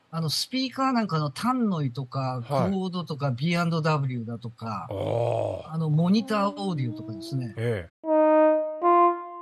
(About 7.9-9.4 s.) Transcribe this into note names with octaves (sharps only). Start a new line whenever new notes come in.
D#4
F4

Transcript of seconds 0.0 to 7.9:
あの、スピーカーなんかのタンノイとか、コはいードとか B&W だとか、あの、モニターオーディオとかですね。ええ。